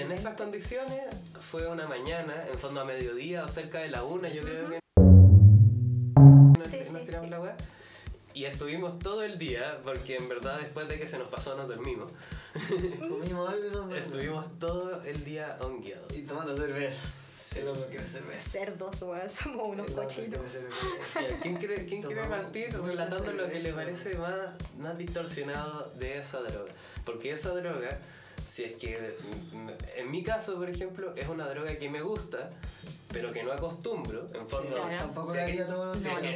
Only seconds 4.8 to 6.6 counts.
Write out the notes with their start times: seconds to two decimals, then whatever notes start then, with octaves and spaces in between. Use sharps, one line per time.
4.97 F#2
5.27 G#2
5.56 B2
6.17 C#3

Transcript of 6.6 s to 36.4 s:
nos, sí, nos sí, tiramos sí. la weá. Y estuvimos todo el día, porque en verdad después de que se nos pasó nos dormimos. Comimos algo y nos dormimos. Estuvimos todo el día hongueados. Y tomando cerveza. El loco quiere cerveza. Cerdos, weón, somos unos cochinos. ¿Quién quiere, quién quiere partir relatando lo que le parece más, más distorsionado de esa droga? Porque esa droga, si es que mm, en mi caso, por ejemplo, es una droga que me gusta, pero que no acostumbro, en fondo. claro. Tampoco si la es que- haría todos los si es días.